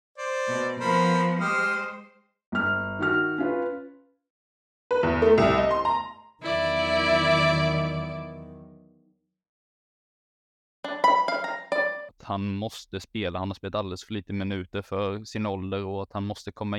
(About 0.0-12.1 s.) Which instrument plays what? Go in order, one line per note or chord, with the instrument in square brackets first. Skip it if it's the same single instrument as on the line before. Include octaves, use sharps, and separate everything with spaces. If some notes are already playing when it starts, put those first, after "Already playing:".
[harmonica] C5 D5
[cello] B2
[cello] F3 B3 [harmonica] A#4 C5 B5
[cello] G#3 C5 [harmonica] G4 D#6 F6
[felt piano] G1 F6
D#3 F#4 F6
C#4 F4 B4
[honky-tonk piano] B4
E2
A3
C2
D#5
C6
A#5
[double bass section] E2 D#3 F#3 [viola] E4 D5
[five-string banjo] D4
B5
F5
A#5
D5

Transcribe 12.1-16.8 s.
Att han måste spela, han har spelat alldeles för lite minuter för sin ålder och att han måste komma